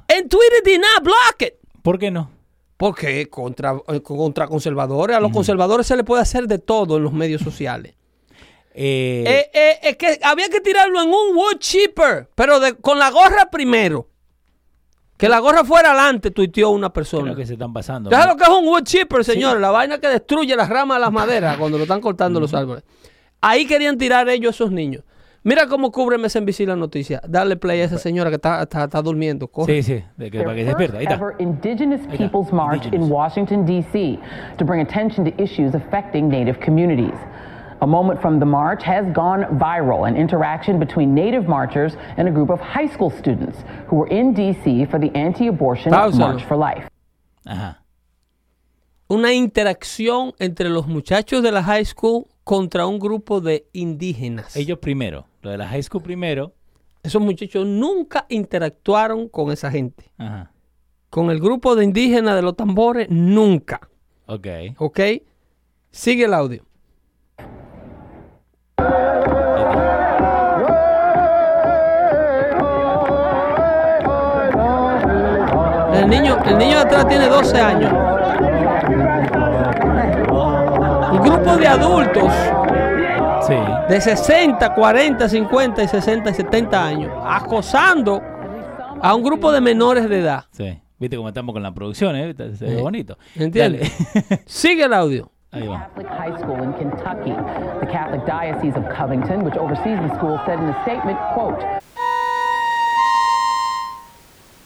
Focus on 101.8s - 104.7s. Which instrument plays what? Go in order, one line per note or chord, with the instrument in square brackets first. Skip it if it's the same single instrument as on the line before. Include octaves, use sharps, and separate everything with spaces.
[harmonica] B4 [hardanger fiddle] A#5
[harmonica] C6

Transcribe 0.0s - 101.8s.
And Twitter did not block it. ¿Por qué no? Porque contra, eh, contra conservadores, a los conservadores se le puede hacer de todo en los medios sociales. Eh, Eh, eh, es que había que tirarlo en un wood chipper, pero de- con la gorra primero. Que la gorra fuera adelante, tuiteó una persona. creo que se están pasando. ¿Sabes lo que es un wood chipper, señor? La vaina que destruye las ramas de las maderas cuando lo están cortando los árboles. Ahí querían tirar ellos a esos niños. Mira cómo cubre MSNBC la noticia. Dale play a esa señora que está, está, está durmiendo. Corre. Sí, sí, de que, para que se despierta. Ahí está. Indigenous Peoples March Indigenous. in Washington, D.C., to bring attention to issues affecting Native communities. A moment from the march has gone viral an interaction between Native marchers and a group of high school students who were in D.C. for the anti abortion Páusalo. March for Life. Ajá. Una interacción entre los muchachos de la high school contra un grupo de indígenas. Ellos primero. Lo de la high school primero. Esos muchachos nunca interactuaron con esa gente. Ajá. Con el grupo de indígenas de los tambores, nunca. Ok. ¿Ok? Sigue el audio. El niño, el niño de atrás tiene 12 años. Un grupo de adultos Sí. de 60, 40, 50 y 60 y 70 años acosando a un grupo de menores de edad. Sí. Viste cómo estamos con la producción, ¿eh? Se ve bonito. ¿Entiendes? Sigue el audio. Ahí va. Catholic High School in Kentucky. The Catholic Diocese of Covington, which oversees the school, said in a statement, quote,